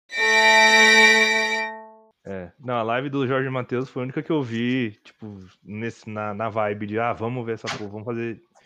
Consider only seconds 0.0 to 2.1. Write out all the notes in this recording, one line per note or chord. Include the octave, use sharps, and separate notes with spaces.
A3 A#6 B6 D7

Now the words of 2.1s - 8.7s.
É. Não, a live do Jorge Matheus foi a única que eu vi, tipo, nesse, na, na vibe de, ah, vamos ver essa porra, vamos fazer